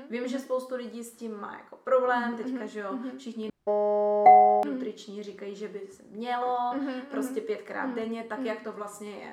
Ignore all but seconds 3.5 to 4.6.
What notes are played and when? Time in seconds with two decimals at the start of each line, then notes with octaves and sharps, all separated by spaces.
3.68 G#3
4.26 F#5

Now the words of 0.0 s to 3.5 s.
Vím, že spoustu lidí s tím má jako problém, Mhm, teďka, že jo, mhm, všichni